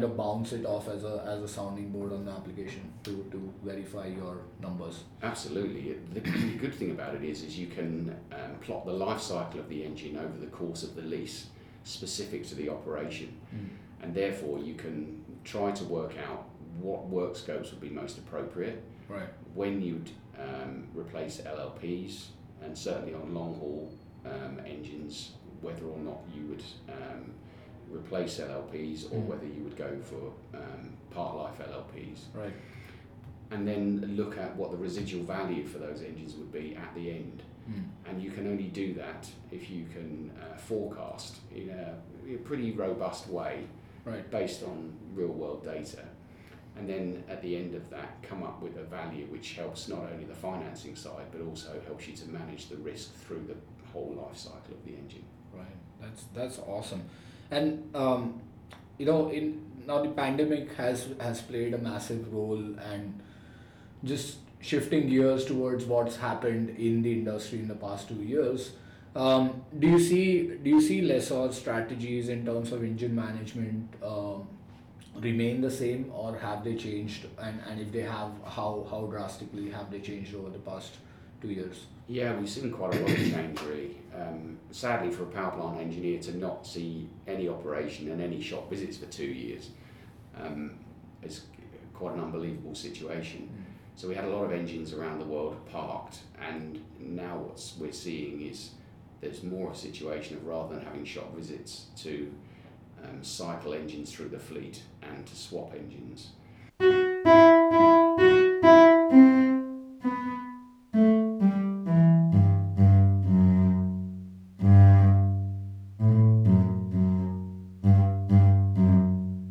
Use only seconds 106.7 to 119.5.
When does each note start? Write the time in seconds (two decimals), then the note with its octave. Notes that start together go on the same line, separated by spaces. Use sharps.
106.81 F#4
107.26 E4
107.72 E4
108.19 F#4
108.64 E4
109.10 C4
110.03 B3
110.94 A3
111.41 G3
111.87 E3
112.33 G2
112.78 G2
113.25 F#2
114.62 G2
116.00 A2
116.46 F#2
116.92 F#2
117.84 G2
118.30 G2
118.77 F#2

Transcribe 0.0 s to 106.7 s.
of bounce it off as a as a sounding board on the application to, to verify your numbers. Absolutely. The, the good thing about it is is you can um, plot the life cycle of the engine over the course of the lease specific to the operation. Mm. and therefore you can try to work out what work scopes would be most appropriate right when you'd um, replace LLPs, and certainly on long haul um, engines, whether or not you would um, replace LLPs or mm. whether you would go for um, part life LLPs. Right. And then look at what the residual value for those engines would be at the end. Mm. And you can only do that if you can uh, forecast in a, in a pretty robust way right. based on real world data. And then at the end of that come up with a value which helps not only the financing side but also helps you to manage the risk through the whole life cycle of the engine. Right. That's that's awesome. And um, you know in now the pandemic has has played a massive role and just shifting gears towards what's happened in the industry in the past two years um, do you see do you see lessor strategies in terms of engine management um, remain the same or have they changed? And, and if they have how how drastically have they changed over the past two years? Yeah we've seen quite a lot of change really. Um, sadly for a power plant engineer to not see any operation and any shop visits for two years is quite an unbelievable situation. So we had a lot of engines around the world parked, and now what we're seeing is there's more a situation of rather than having shop visits to um, cycle engines through the fleet and to swap engines,